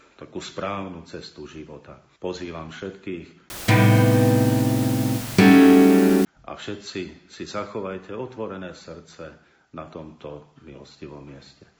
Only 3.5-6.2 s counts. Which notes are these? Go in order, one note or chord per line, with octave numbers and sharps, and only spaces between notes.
A2 C3 G3 B3 D#4
F#3 G3 A3 C#4 D#4 F#4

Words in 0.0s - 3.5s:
takú správnu cestu života. Pozývam všetkých